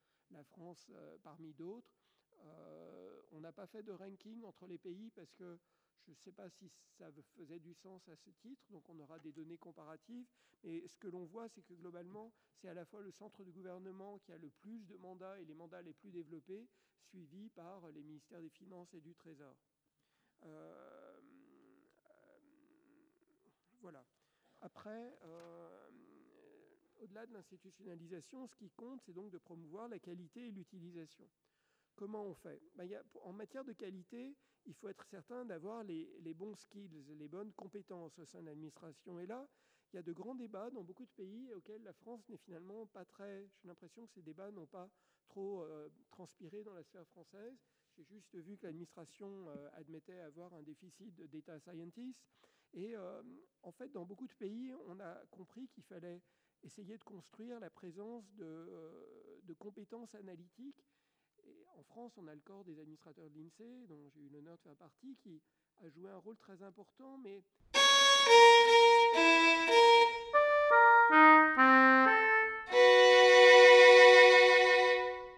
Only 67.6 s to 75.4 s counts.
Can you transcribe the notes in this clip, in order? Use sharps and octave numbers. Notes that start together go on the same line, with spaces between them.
C#5
A#4
A#4
E4
A#4
D5
A#4
D#4
C4
A4
F#4 B4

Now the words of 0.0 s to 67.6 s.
la France euh, parmi d'autres. Euh, on n'a pas fait de ranking entre les pays parce que je ne sais pas si ça faisait du sens à ce titre, donc on aura des données comparatives. Mais ce que l'on voit, c'est que globalement, c'est à la fois le centre du gouvernement qui a le plus de mandats et les mandats les plus développés, suivi par les ministères des Finances et du Trésor. Euh, euh, voilà. Après, euh, au-delà de l'institutionnalisation, ce qui compte, c'est donc de promouvoir la qualité et l'utilisation. Comment on fait ben, En matière de qualité, il faut être certain d'avoir les, bons skills, les bonnes compétences au sein de l'administration. Et là, il y a de grands débats dans beaucoup de pays auxquels la France n'est finalement pas très... J'ai l'impression que ces débats n'ont pas trop euh, transpiré dans la sphère française. J'ai juste vu que l'administration euh, admettait avoir un déficit de data scientists. Et euh, en fait, dans beaucoup de pays, on a compris qu'il fallait essayer de construire la présence de, de compétences analytiques en France, on a le corps des administrateurs de l'INSEE, dont j'ai eu l'honneur de faire partie, qui a joué un rôle très important, mais